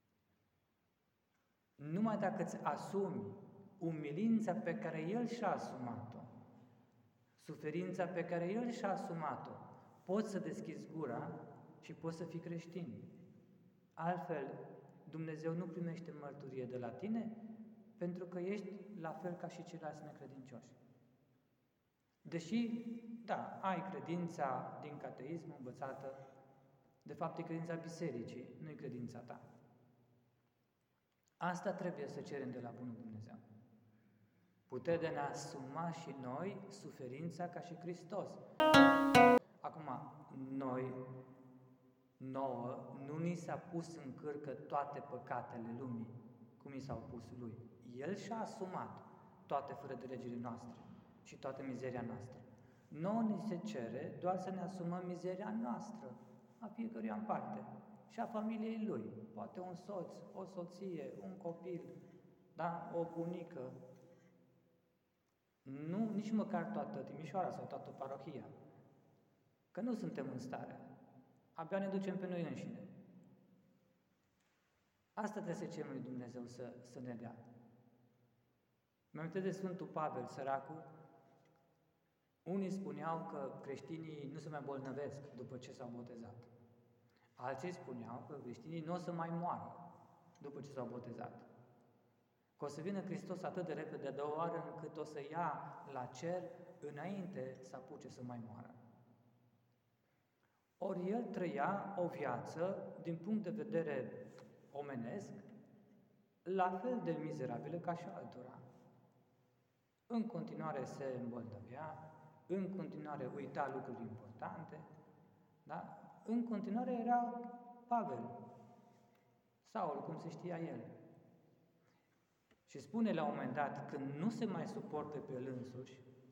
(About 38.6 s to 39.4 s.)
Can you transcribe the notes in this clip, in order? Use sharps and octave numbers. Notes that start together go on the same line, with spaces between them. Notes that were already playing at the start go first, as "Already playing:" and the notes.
Already playing: D#4
C#4
B3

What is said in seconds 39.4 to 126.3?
Acum, noi, nouă, nu ni s-a pus în cârcă toate păcatele lumii, cum i s-au pus lui. El și-a asumat toate fără de legile noastre și toată mizeria noastră. Nouă ni se cere doar să ne asumăm mizeria noastră, a fiecăruia în parte, și a familiei lui. Poate un soț, o soție, un copil, da? o bunică. Nu, nici măcar toată Timișoara sau toată parohia. Că nu suntem în stare. Abia ne ducem pe noi înșine. Asta trebuie să cerem lui Dumnezeu să, să ne dea. Mă de Sfântul Pavel, săracul, unii spuneau că creștinii nu se mai bolnăvesc după ce s-au botezat. Alții spuneau că creștinii nu o să mai moară după ce s-au botezat. Că o să vină Hristos atât de repede de o oară încât o să ia la cer înainte să apuce să mai moară. Ori el trăia o viață, din punct de vedere omenesc, la fel de mizerabilă ca și altora. În continuare se îmbolnăvea, în continuare uita lucruri importante, da? în continuare era Pavel, Saul, cum se știa el. Și spune la un moment dat, când nu se mai suportă pe el însuși,